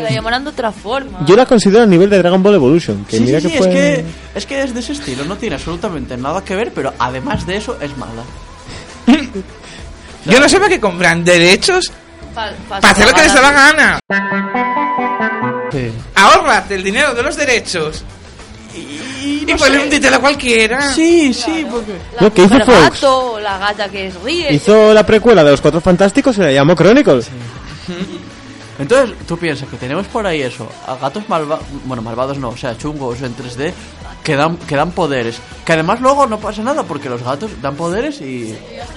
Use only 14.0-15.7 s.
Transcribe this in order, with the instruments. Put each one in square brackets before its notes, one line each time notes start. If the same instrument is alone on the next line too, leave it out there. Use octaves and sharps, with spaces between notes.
[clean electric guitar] G3 [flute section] B5
[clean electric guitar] G3
[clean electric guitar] B3 [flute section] B5
[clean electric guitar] D4
[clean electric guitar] B3 [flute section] G4
[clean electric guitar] A3
[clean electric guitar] B2 [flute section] B4